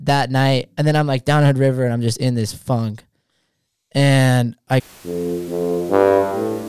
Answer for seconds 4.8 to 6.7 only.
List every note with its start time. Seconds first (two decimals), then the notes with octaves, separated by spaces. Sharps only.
5.05 F2
5.48 F2
5.90 G2
6.33 A2